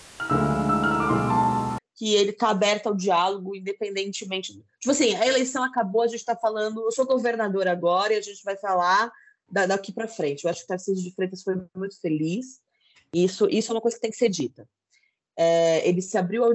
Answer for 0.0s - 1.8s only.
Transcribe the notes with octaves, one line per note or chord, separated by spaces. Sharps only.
F6
D2 D3 F3 G#3 E6
E6
F6
E6
D6
B1 B2 G#3 C6
A5